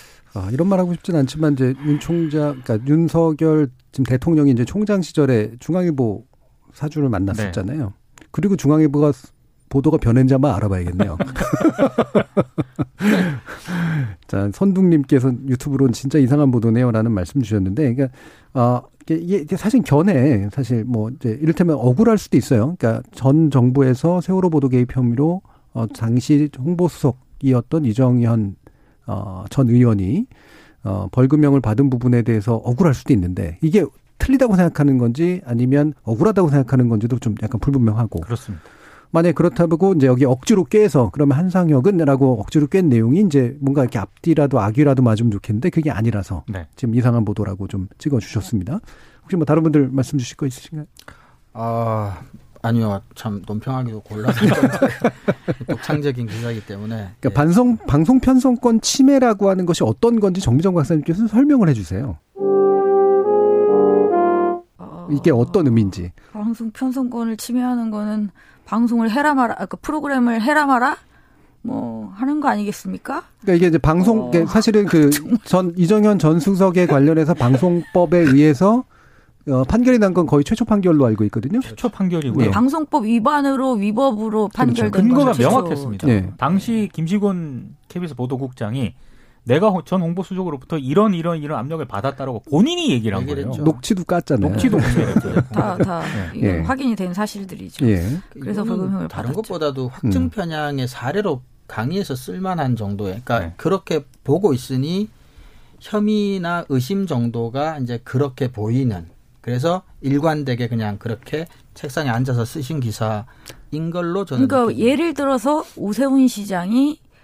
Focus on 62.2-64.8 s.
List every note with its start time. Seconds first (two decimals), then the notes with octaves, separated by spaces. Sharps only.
62.38 D3 G3 C4 G4
62.80 G#2 G3 C4
63.23 A#2 G#3 C4 G#4
63.66 G2 D3 G3 A#3
64.08 G#2 G3 A#3 F4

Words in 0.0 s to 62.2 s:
아, 이런 말 하고 싶진 않지만 이제 윤 총장, 그러니까 윤석열 지금 대통령이 이제 총장 시절에 중앙일보 사주를 만났었잖아요. 네. 그리고 중앙일보가 보도가 변했는지만 알아봐야겠네요. 자, 선둥님께서 유튜브로는 진짜 이상한 보도네요라는 말씀 주셨는데, 그러니까, 어, 이게, 이게 사실 견해, 사실 뭐, 이제 이를테면 억울할 수도 있어요. 그러니까 전 정부에서 세월호 보도 개입 혐의로, 어, 당시 홍보수석이었던 이정현 어, 전 의원이 어, 벌금형을 받은 부분에 대해서 억울할 수도 있는데 이게 틀리다고 생각하는 건지 아니면 억울하다고 생각하는 건지도 좀 약간 불분명하고. 그렇습니다. 만약에 그렇다고 이제 여기 억지로 깨서 그러면 한상혁은라고 억지로 깬 내용이 이제 뭔가 이렇게 앞뒤라도 악귀라도 맞으면 좋겠는데 그게 아니라서 네. 지금 이상한 보도라고 좀 찍어 주셨습니다. 혹시 뭐 다른 분들 말씀 주실 거 있으신가요? 아, 아니요, 참 논평하기도 곤란한 독창적인 기사이기 때문에. 그러니까 네. 반성 방송 편성권 침해라고 하는 것이 어떤 건지 정미정 박사님께서 설명을 해주세요.